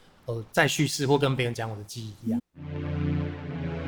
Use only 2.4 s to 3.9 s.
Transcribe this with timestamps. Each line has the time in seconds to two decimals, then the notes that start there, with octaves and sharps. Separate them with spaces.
2.53 F2 D3
3.38 E2 C#3 E3